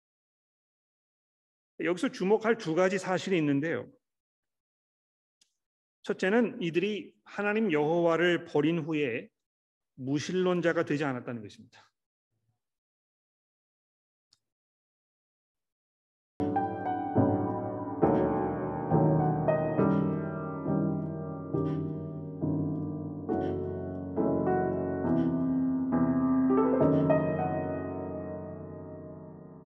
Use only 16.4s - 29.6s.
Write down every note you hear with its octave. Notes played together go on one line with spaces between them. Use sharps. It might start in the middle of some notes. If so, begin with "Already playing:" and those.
Already playing: A1 G2 F#3 A3 F#5
G5
F#5
A1 G2 F#3 A3
E1 D#2 D#3 F#3 A3
E1 D#2 D#3 F#3 A3 G5
F#5
D#5
F#2 D#3 G3 A4
F#2 D#3 G3
G1 F#2 D#3 G4
G1 F#2 D#3
F#1 F#2 E3 A3 F#4
F#1 F#2 E3 A3 E4
F#4
E2 C3 E3
E2 C3 E3
G4
A4
B4
C5
F#1 F#2 D#3 A3 D#5
D#5
F#5